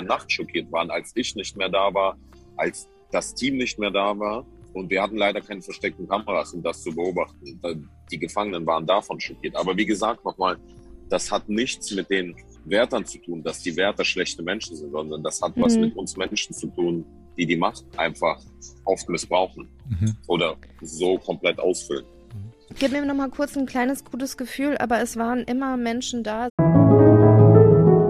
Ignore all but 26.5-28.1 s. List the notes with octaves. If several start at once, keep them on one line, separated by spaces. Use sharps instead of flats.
E3 E4
A2 C#4
G#3 G#4
D#4
A2 E4
A2 E4
E3 G#4
G#3 A4
E3 G#4
G#3 F#4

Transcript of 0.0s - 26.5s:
Nacht schockiert waren, als ich nicht mehr da war, als das Team nicht mehr da war. Und wir hatten leider keine versteckten Kameras, um das zu beobachten. Die Gefangenen waren davon schockiert. Aber wie gesagt, nochmal, das hat nichts mit den Wärtern zu tun, dass die Wärter schlechte Menschen sind, sondern das hat mhm. was mit uns Menschen zu tun, die die Macht einfach oft missbrauchen mhm. oder so komplett ausfüllen. Gib mir noch mal kurz ein kleines gutes Gefühl, aber es waren immer Menschen da,